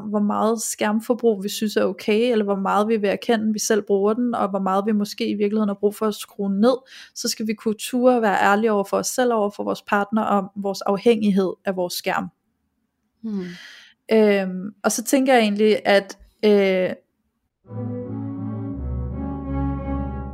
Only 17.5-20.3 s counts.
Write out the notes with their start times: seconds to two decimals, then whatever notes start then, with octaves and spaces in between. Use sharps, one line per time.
17.67 A2 G3 B3
18.02 A2 F#3 C#4
18.37 A2 G3 C#4
18.73 C#2 B2 F#3
19.08 D2 D3 G3 C#4
19.43 C#2 C#3 F#3 C#4
19.79 C#2 B2 G3 C#4